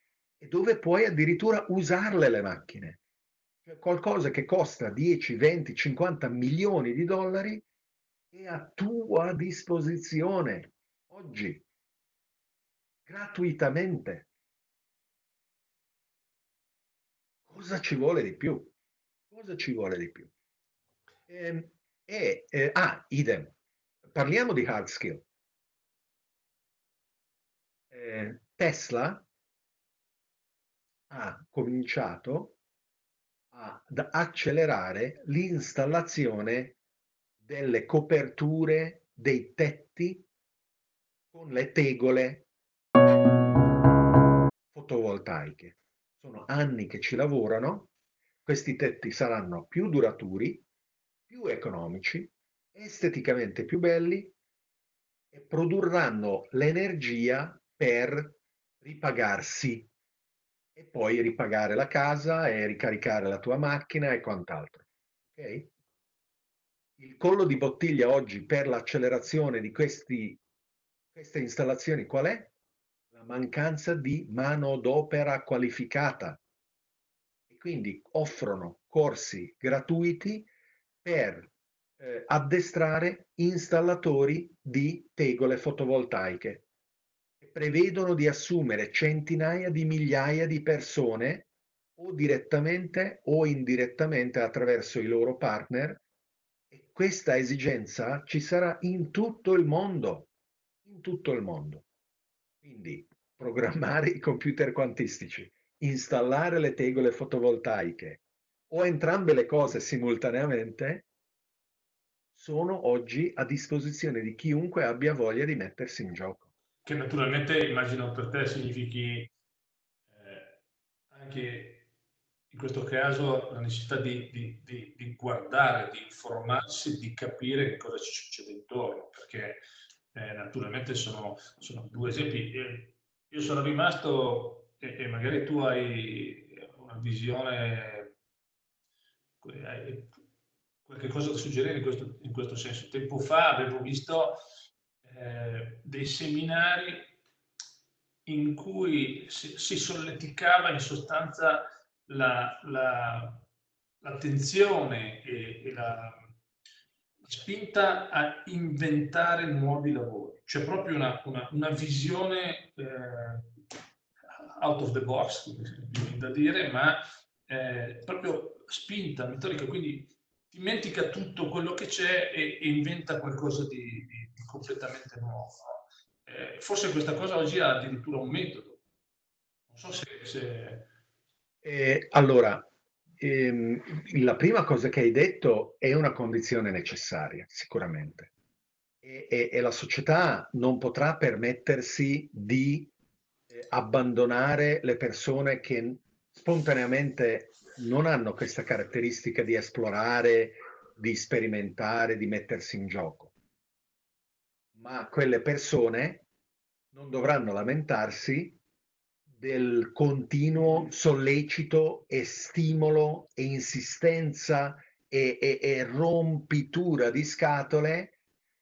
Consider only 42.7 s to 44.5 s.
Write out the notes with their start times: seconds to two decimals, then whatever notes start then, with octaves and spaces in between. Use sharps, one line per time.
42.95 B2 C#5
43.25 B2
43.55 C#2
43.84 C#2
44.14 C#2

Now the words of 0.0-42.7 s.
e dove puoi addirittura usarle le macchine. Qualcosa che costa 10, 20, 50 milioni di dollari è a tua disposizione oggi, gratuitamente. Cosa ci vuole di più? Cosa ci vuole di più? E, ehm, e eh, ah, idem, parliamo di hard skill. Eh, Tesla ha cominciato ad accelerare l'installazione delle coperture dei tetti con le tegole